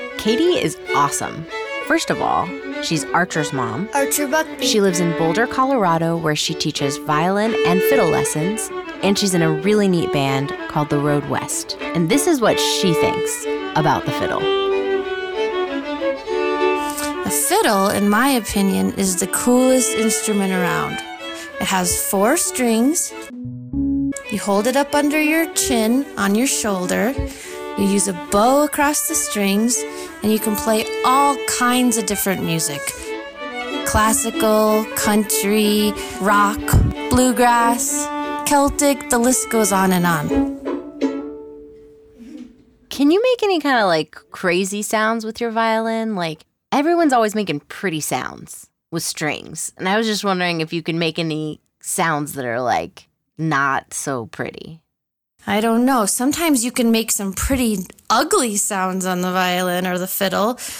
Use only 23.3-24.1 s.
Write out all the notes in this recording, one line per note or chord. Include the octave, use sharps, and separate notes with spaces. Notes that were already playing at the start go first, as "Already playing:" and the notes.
Already playing: B3
B2
C#2 C#4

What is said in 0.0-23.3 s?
Katy is awesome. First of all, she's Archer's mom. Archer Buckbee. She lives in Boulder, Colorado, where she teaches violin and fiddle lessons, and she's in a really neat band called the Road West. And this is what she thinks about the fiddle. A fiddle, in my opinion, is the coolest instrument around. It has four strings.